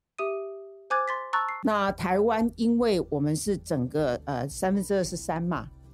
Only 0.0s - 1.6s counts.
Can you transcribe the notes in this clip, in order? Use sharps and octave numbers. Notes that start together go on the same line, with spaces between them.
G4 E5 D#6 D#7
C5 G#5 D6 F#6 G#6 A6
C6 A6 B6
A5 A#5 C#6 E6 F#6 A6
C7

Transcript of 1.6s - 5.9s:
那台湾，因为我们是整个呃三分之二是山嘛，